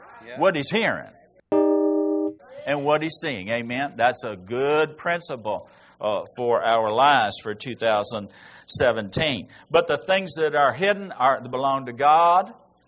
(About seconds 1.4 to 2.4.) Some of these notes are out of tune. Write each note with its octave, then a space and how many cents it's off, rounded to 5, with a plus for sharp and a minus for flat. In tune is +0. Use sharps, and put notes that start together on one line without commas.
D#4 +0 G4 +40 D5 +0